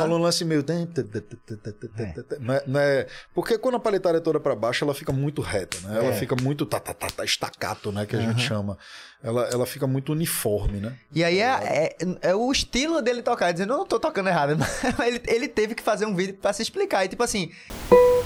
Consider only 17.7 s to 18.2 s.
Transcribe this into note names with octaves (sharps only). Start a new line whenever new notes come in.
B4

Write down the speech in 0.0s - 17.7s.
Rola um lance meio. É, não é- Porque quando a paletada é toda pra baixo, ela fica muito reta, né? Ela É. fica muito tá, tá, tá, tá, estacato, né? Que a gente chama. Ela, ela fica muito uniforme, né? E aí é, é, é o estilo dele tocar, dizendo, eu não tô tocando errado, mas ele, ele teve que fazer um vídeo pra se explicar. E tipo assim,